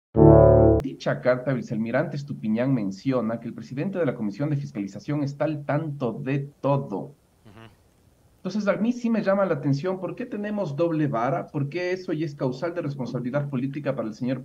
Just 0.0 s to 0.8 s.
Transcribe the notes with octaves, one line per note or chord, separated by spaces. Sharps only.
D2 A2